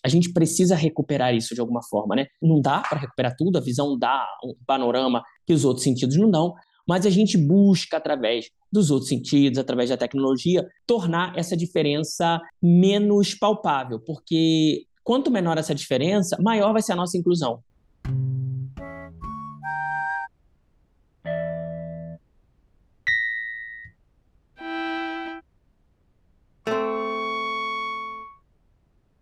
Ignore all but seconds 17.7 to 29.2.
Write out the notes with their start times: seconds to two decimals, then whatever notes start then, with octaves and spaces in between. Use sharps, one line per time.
18.05 A2 C3
18.77 E2 C#4 E5
19.22 D3 A3 C#6
19.63 G5 A#5 G6
21.25 E2 D5 E5
23.07 A#6 B6
24.60 E4 G5
26.67 A3 C4 C#6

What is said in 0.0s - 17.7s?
A gente precisa recuperar isso de alguma forma, né? Não dá para recuperar tudo, a visão dá um panorama que os outros sentidos não dão, mas a gente busca, através dos outros sentidos, através da tecnologia, tornar essa diferença menos palpável, porque quanto menor essa diferença, maior vai ser a nossa inclusão.